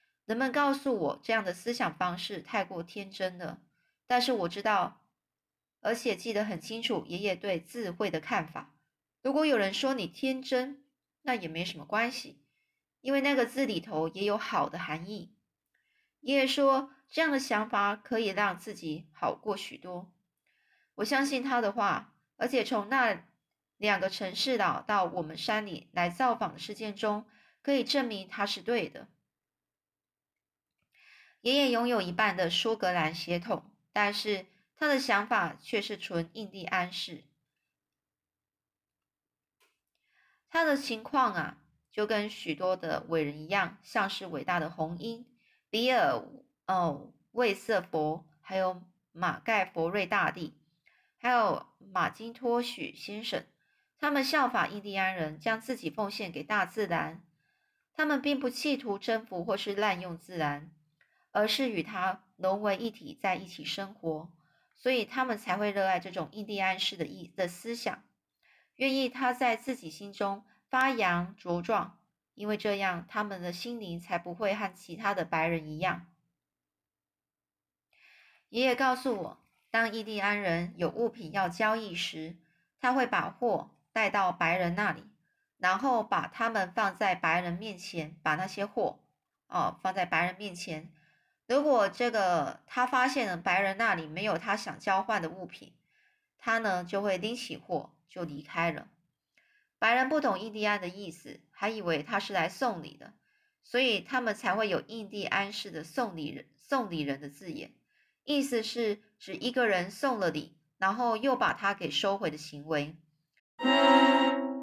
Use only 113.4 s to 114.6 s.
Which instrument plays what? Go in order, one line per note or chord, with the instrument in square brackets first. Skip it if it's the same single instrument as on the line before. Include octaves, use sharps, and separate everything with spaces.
[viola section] C4 C#4 E4 A#5